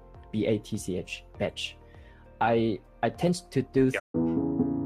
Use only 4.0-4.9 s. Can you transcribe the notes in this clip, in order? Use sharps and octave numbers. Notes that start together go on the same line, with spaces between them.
E2 E3
C#3
C#3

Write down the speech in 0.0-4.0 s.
B A T C H batch. I I tend to do yep.